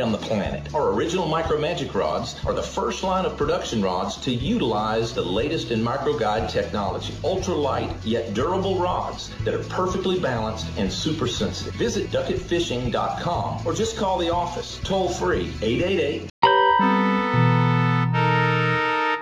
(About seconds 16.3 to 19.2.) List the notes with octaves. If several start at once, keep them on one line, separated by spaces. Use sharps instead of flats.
G4 B4 C#5 A#5 B5 G6
G3 B3 C4 A4
B2 E3
D#4 A4 A#4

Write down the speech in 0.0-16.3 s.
on the planet. Our original Micro Magic rods are the first line of production rods to utilize the latest in micro guide technology. Ultra light yet durable rods that are perfectly balanced and super sensitive. Visit duckettfishing.com or just call the office toll free 888